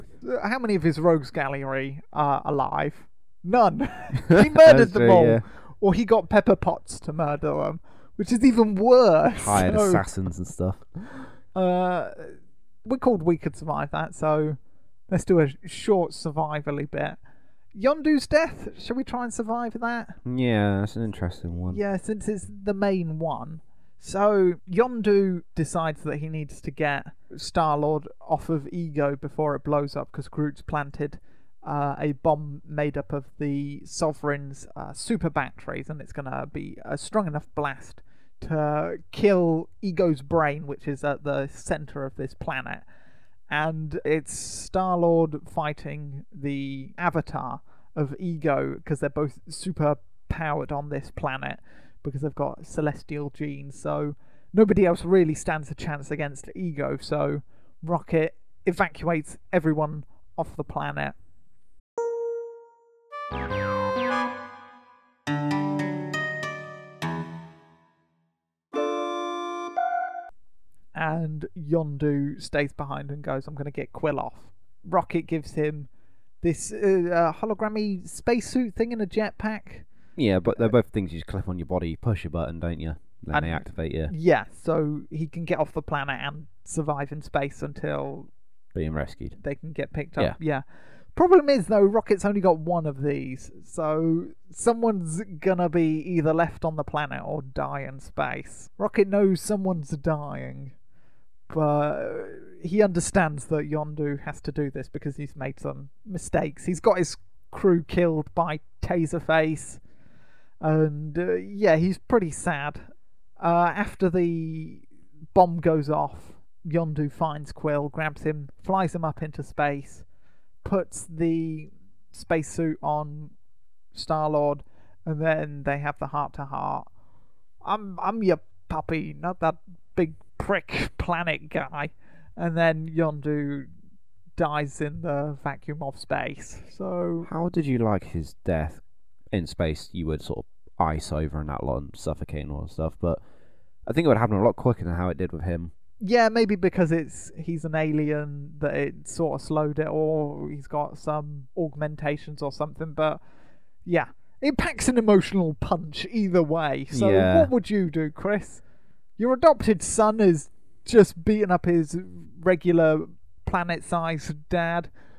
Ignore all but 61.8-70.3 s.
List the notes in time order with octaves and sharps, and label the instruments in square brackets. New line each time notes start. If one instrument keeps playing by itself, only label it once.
[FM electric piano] A#4
[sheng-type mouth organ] D5
[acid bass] C2 [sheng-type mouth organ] B3 G#4
[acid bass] G2 [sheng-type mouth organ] C5
[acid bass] B3
[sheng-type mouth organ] D5 G#5 C6
[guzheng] D3
G3
F#3
D#5
D5
E2
[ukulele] D4 A4 D5 [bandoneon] F4 D6
[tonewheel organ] F5 F#5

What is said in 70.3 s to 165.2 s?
and Yondu stays behind and goes, "I'm going to get Quill off." Rocket gives him this uh, uh, hologrammy spacesuit thing in a jetpack. Yeah, but they're both things you just clip on your body, you push a button, don't you? Then And- they activate you, Yeah, so he can get off the planet and survive in space until being rescued. they can get picked up. Yeah. Yeah. Problem is though, Rocket's only got one of these, so someone's gonna be either left on the planet or die in space. Rocket knows someone's dying, but he understands that Yondu has to do this because he's made some mistakes. He's got his crew killed by Taserface, and uh, yeah, he's pretty sad. Uh, after the bomb goes off, Yondu finds Quill, grabs him, flies him up into space, puts the spacesuit on Star Lord, and then they have the heart to heart. I'm I'm your puppy, not that big prick planet guy. And then Yondu dies in the vacuum of space. So How did you like his death in space? You would sort of ice over and that lot and suffocate and all that stuff, but I think it would happen a lot quicker than how it did with him. yeah, maybe because it's he's an alien that it sort of slowed it, or he's got some augmentations or something. But yeah, it packs an emotional punch either way. So Yeah. what would you do, Chris? Your adopted son is just beating up his regular planet-sized dad.